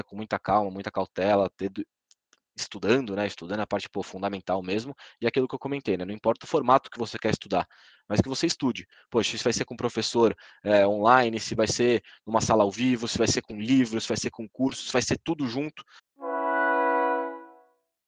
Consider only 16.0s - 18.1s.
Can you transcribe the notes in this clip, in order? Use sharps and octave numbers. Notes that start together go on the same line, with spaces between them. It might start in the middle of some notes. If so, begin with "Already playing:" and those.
C#4 E4 B4 F#5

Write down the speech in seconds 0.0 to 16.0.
Com muita calma, muita cautela, ter, estudando, né? Estudando a parte pô, fundamental mesmo, e aquilo que eu comentei, né? Não importa o formato que você quer estudar, mas que você estude. Poxa, se vai ser com professor é, online, se vai ser numa sala ao vivo, se vai ser com livros, se vai ser com cursos, se vai ser tudo junto,